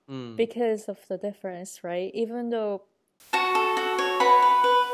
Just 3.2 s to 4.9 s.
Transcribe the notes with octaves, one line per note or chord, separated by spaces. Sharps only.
F#4 A5 C#6
A4
F#4
C#5
B4 F#5 B5
B4
B4